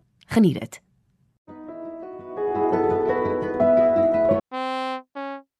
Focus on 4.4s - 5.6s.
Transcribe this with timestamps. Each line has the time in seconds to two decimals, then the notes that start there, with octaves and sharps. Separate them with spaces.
4.52 C4
5.15 C#4